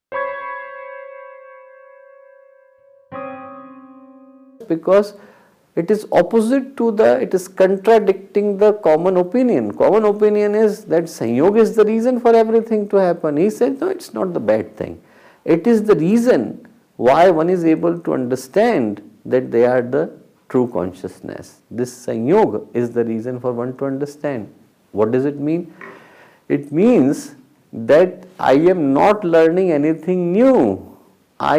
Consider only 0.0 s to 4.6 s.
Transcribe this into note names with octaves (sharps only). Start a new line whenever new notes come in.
C5 C#5 B5 C#6 G#6
C4 C#4 D#6